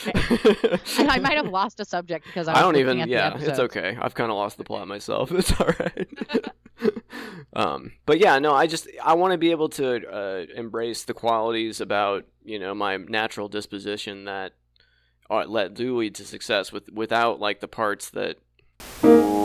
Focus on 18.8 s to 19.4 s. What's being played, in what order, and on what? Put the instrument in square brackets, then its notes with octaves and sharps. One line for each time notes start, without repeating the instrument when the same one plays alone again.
[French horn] G#2 [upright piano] A#3 D#4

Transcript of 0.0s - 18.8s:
I, I might have lost a subject because I, I don't even. Yeah, it's okay. I've kind of lost the plot myself. It's all right. um, but yeah, no, I just I want to be able to uh, embrace the qualities about you know my natural disposition that uh, let do lead to success with without like the parts that